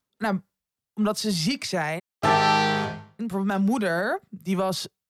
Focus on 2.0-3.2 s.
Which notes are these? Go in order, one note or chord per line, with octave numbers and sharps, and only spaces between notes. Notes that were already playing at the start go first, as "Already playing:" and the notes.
G#2 D#3 G4 E5 A5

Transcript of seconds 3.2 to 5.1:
Bijvoorbeeld mijn moeder, die was